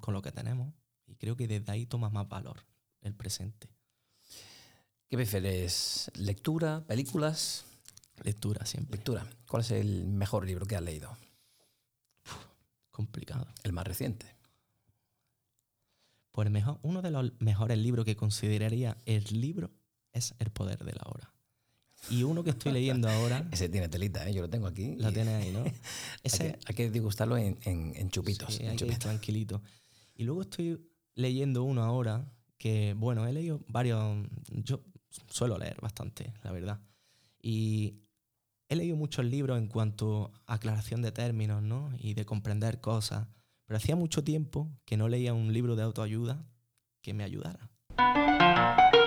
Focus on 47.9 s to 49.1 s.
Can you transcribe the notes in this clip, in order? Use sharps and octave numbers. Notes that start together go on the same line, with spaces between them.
B3
D4
F#5
F3
A#2
F#5
A#4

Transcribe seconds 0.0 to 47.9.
con lo que tenemos. Y creo que desde ahí tomas más valor el presente. ¿Qué prefieres? ¿Lectura? ¿Películas? Lectura siempre. Lectura. ¿Cuál es el mejor libro que has leído? complicado. El más reciente. Pues mejor, uno de los mejores libros que consideraría el libro es El poder de la hora. Y uno que estoy leyendo ahora. Ese tiene telita, ¿eh? yo lo tengo aquí. Lo tienes ahí, ¿no? Ese, hay, que, degustarlo en, en, chupitos. Sí, hay tranquilito. Y luego estoy leyendo uno ahora que, bueno, he leído varios. Yo suelo leer bastante, la verdad. Y he leído muchos libros en cuanto a aclaración de términos, ¿no? Y de comprender cosas. Pero hacía mucho tiempo que no leía un libro de autoayuda que me ayudara.